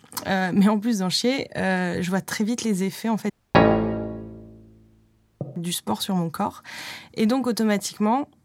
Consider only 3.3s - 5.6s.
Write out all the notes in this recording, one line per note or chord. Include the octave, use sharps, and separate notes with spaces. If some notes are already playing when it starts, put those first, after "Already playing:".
A1 F2 G3 C#4 G#5 A#5